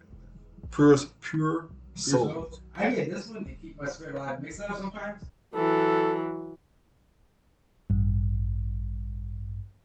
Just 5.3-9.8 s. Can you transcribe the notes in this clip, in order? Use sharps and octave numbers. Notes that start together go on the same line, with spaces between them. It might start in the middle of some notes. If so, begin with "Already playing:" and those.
E3 F#3 A4
A1 G2